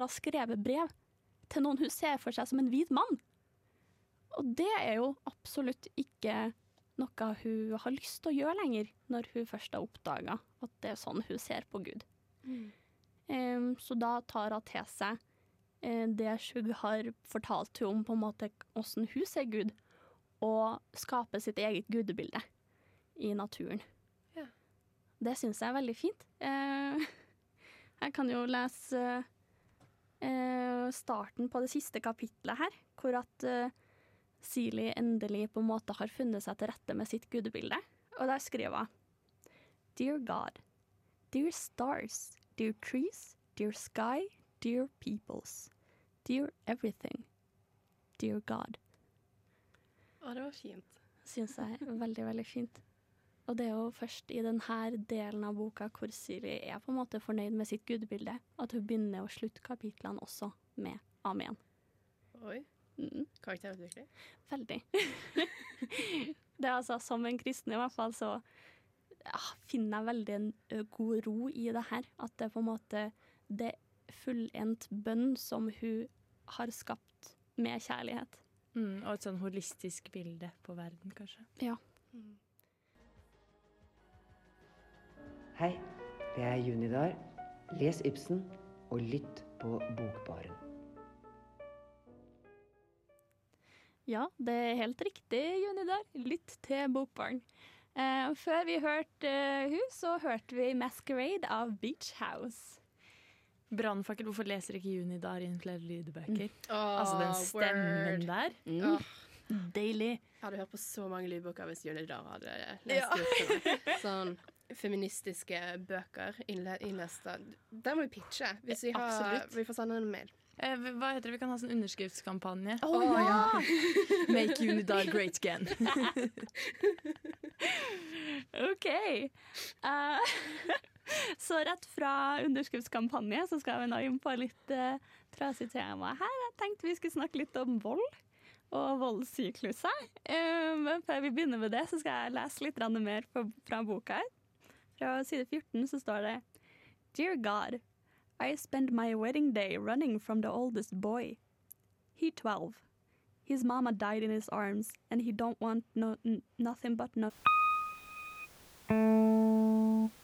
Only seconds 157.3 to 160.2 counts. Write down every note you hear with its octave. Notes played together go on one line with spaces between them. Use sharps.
D#6
A3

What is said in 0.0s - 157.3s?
har hun skrevet brev til noen hun ser for seg som en hvit mann. Og det er jo absolutt ikke noe hun har lyst til å gjøre lenger, når hun først har oppdaga at det er sånn hun ser på Gud. Em, så da tar hun til seg uh, det Shug har fortalt henne om på en måte hvordan hun ser Gud, og skaper sitt eget gudebilde i naturen. Ja. Det syns jeg er veldig fint. Eh, jeg kan jo lese eh, starten på det siste kapitlet her, hvor at eh, Sili endelig på en måte har funnet seg til rette med sitt gudebilde. Og der skriver hun Dear God, dear stars, dear trees, dear sky, dear peoples, dear everything, dear God. Å, det var fint. Syns jeg veldig, veldig fint. Og det er jo først i denne delen av boka hvor Siri er på en måte fornøyd med sitt gudebilde, at hun begynner å slutte kapitlene også med amen. Oi. Mm. Karakterutvikling. Veldig. det er altså, som en kristen i hvert fall, så ja, finner jeg veldig en god ro i det her. At det er på en måte det fullendt bønn som hun har skapt med kjærlighet. Mm, og et sånn holistisk bilde på verden, kanskje. Ja. Hei, det er Junidar. Les Ibsen og lytt på Bokbaren. Ja, det er helt riktig, Junidar. Lytt til Bokbaren. Eh, før vi hørte eh, hun, så hørte vi 'Masquerade' av Beach House. Brannfakkel, hvorfor leser ikke Junidar inn flere lydbøker? Åh, altså den stemmen word. der. Åh, Deilig. jeg hadde hørt på så mange lydbøker hvis Junidar hadde lest opp. Sånn feministiske bøker innle- Der må vi pitche. Hvis vi, har, vi får sende en mail. Eh, hva heter det? Vi kan ha sånn underskriftskampanje. Å, ja. Make Unidar great again. OK. Uh, så rett fra underskriftskampanje så skal vi nå inn på litt uh, trasig tema her. Jeg tenkte vi skulle snakke litt om vold og voldssykluser. Uh, men før vi begynner med det, så skal jeg lese litt mer fra boka her. Fra side 14 så står det Dear God, I spent my wedding day running from the oldest boy. He 12. His mama died in his arms, and he don't want no, nothing but no